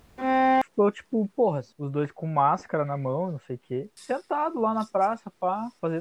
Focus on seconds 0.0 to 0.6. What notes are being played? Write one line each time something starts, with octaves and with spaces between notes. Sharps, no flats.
C4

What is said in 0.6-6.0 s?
ficou tipo, porra, os dois com máscara na mão, não sei o quê, sentado lá na praça pra fazer